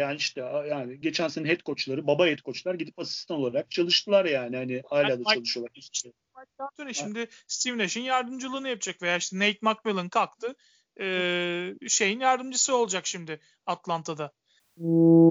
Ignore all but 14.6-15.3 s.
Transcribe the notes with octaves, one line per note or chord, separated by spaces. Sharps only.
E3